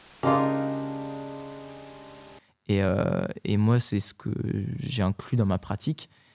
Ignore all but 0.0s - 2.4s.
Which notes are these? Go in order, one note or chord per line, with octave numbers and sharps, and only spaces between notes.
C#3 G#3 A#3 D4 D#4 F4 G4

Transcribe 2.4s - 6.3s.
Et, euh, et moi, c'est ce que j'ai inclus dans ma pratique.